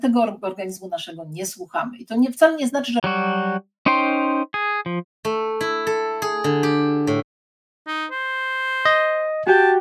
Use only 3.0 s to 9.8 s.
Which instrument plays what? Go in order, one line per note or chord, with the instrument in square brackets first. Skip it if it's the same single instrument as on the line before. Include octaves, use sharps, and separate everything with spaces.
[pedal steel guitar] F#3 G3 F#4
C#4 D#4 C5 G5 C6
G#4
F3
[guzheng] A3
E4
A4
G#4
D3
G4
A2
[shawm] D#4
C5
[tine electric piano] D#5
[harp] F#4 G4 G5 [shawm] A5